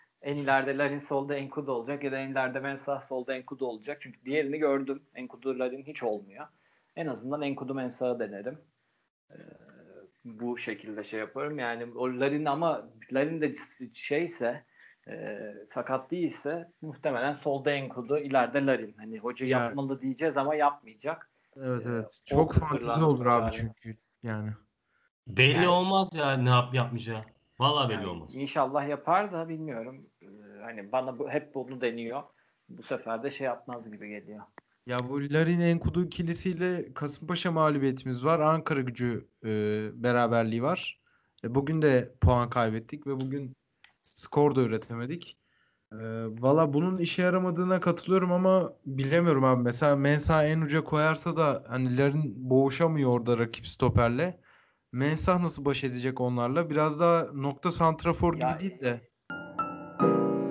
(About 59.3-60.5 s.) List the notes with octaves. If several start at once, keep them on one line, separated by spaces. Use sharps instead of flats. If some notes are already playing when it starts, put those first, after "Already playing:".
Already playing: F6
E6
C#3 E3 G3 A#3 D#6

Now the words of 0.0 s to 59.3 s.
En ileride Larin solda Enkudu olacak ya da en ileride Mensah solda Enkudu olacak. Çünkü diğerini gördüm. Enkudu Larin hiç olmuyor. En azından Enkudu Mensah'ı denerim. Ee, bu şekilde şey yaparım. Yani o Larin ama Larin de şeyse e, sakat değilse muhtemelen solda Enkudu ileride Larin. Hani hoca Ya- yapmalı diyeceğiz ama yapmayacak. Evet Ee, evet. o Çok fantezi olur abi yani. çünkü yani. Belli Yani- olmaz ya ne yap yapmayacağı. Vallahi belli Yani olmaz. İnşallah yapar da bilmiyorum. Ee, hani bana bu, hep bunu deniyor. Bu sefer de şey yapmaz gibi geliyor. Ya bu Larin Enkudu ikilisiyle Kasımpaşa mağlubiyetimiz var. Ankara gücü e, beraberliği var. E, bugün de puan kaybettik ve bugün skor da üretemedik. E, Valla bunun işe yaramadığına katılıyorum ama bilemiyorum abi. Mesela Mensah en uca koyarsa da hani Larin boğuşamıyor orada rakip stoperle. Mensah nasıl baş edecek onlarla? Biraz daha nokta santrafor gibi Ya- değil de.